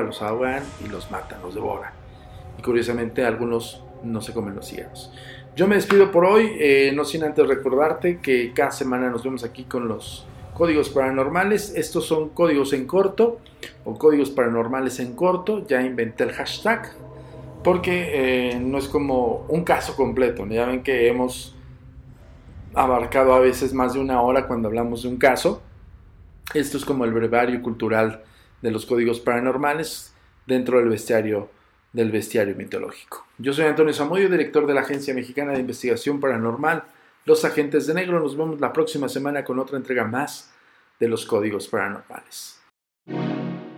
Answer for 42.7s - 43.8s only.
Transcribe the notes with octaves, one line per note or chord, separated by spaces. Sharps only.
C#3 F3 A#3 D#4 F#4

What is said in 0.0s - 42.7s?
los ahogan y los matan, los devoran. Y curiosamente algunos no se comen los cielos. Yo me despido por hoy, no sin antes recordarte que cada semana nos vemos aquí con los códigos paranormales. Estos son códigos en corto o códigos paranormales en corto. Ya inventé el hashtag porque eh, no es como un caso completo. Ya ven que hemos abarcado a veces más de una hora cuando hablamos de un caso. Esto es como el brevario cultural de los códigos paranormales dentro del bestiario del bestiario mitológico. Yo soy Antonio Zamudio, director de la Agencia Mexicana de Investigación Paranormal los Agentes de Negro. Nos vemos la próxima semana con otra entrega más de los Códigos Paranormales.